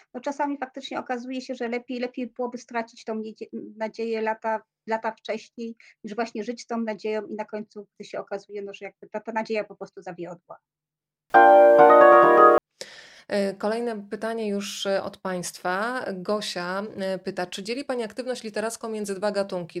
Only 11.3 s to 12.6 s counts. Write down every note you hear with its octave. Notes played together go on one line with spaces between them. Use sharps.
A#3 D4 F4 G5
A#3 D4 F4 F#5
D#5
C#5
A#4
G3 A#3 D#4
G#4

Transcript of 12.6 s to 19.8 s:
E, kolejne pytanie już e, od Państwa. Gosia e, pyta, czy dzieli Pani aktywność literacką między dwa gatunki?